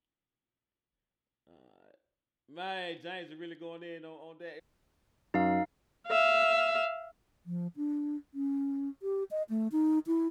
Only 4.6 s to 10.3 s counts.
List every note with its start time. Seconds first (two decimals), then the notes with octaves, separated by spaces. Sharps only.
5.34 F#2 D#4 F5
6.07 E5 F5
7.46 F3
7.77 D4
8.34 C#4
9.02 G4
9.31 D#5
9.50 A3
9.72 D#4
10.07 E4